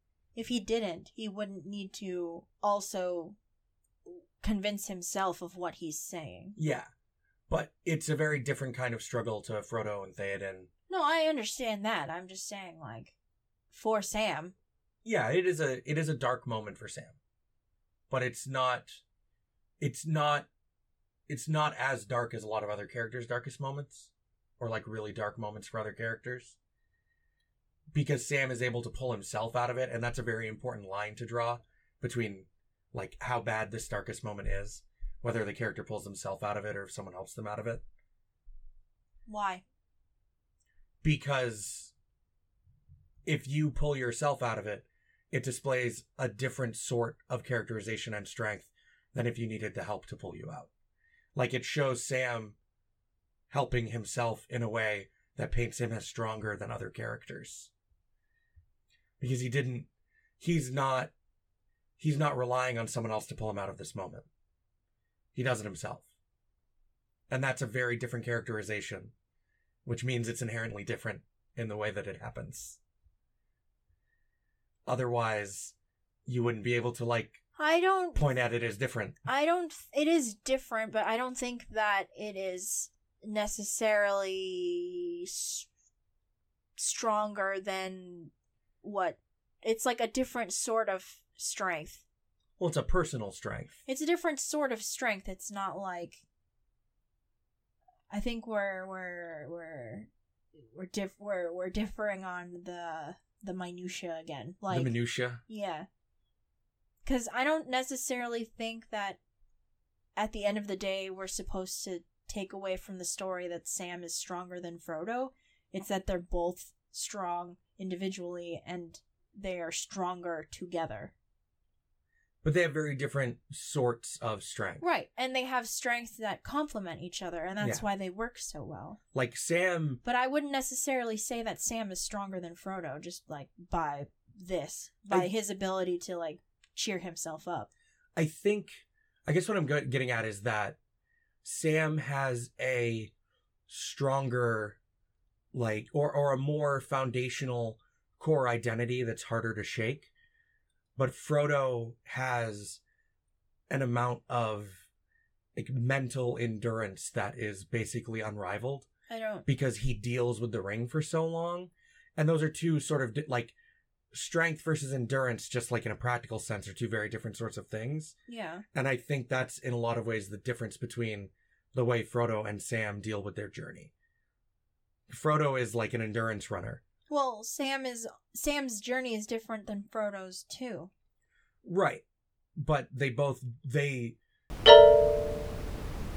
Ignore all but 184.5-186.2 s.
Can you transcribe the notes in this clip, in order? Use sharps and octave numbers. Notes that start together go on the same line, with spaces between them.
A4 A#4 D5 E5 A#5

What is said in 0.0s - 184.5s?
if he didn't, he wouldn't need to also convince himself of what he's saying. Yeah. But it's a very different kind of struggle to Frodo and Theoden. No, I understand that. I'm just saying like for Sam, Yeah, it is a it is a dark moment for Sam. But it's not it's not it's not as dark as a lot of other characters' darkest moments or like really dark moments for other characters. Because Sam is able to pull himself out of it and that's a very important line to draw between like how bad this darkest moment is, whether the character pulls himself out of it or if someone helps them out of it. why? Because if you pull yourself out of it, it displays a different sort of characterization and strength than if you needed the help to pull you out. Like it shows Sam helping himself in a way that paints him as stronger than other characters. Because he didn't, he's not, he's not relying on someone else to pull him out of this moment. He does it himself. And that's a very different characterization which means it's inherently different in the way that it happens. Otherwise, you wouldn't be able to like I don't point at it as different. I don't it is different, but I don't think that it is necessarily s- stronger than what it's like a different sort of strength. Well, it's a personal strength. It's a different sort of strength. It's not like I think we're we're we're we're diff we're we're differing on the the minutia again. Like the minutia. yeah. Cuz I don't necessarily think that at the end of the day we're supposed to take away from the story that Sam is stronger than Frodo. It's that they're both strong individually and they are stronger together. But they have very different sorts of strength. Right. And they have strengths that complement each other, and that's Yeah. why they work so well. Like Sam, But I wouldn't necessarily say that Sam is stronger than Frodo just like by this, by I- his ability to like cheer himself up. I think, I guess what I'm go- getting at is that Sam has a stronger, like, or, or a more foundational core identity that's harder to shake. But Frodo has an amount of like mental endurance that is basically unrivaled I don't because he deals with the ring for so long. And those are two sort of di- like strength versus endurance, just like in a practical sense, are two very different sorts of things. yeah. And I think that's in a lot of ways the difference between the way Frodo and Sam deal with their journey. Frodo is like an endurance runner. Well, Sam is Sam's journey is different than Frodo's too. Right. But they both, they,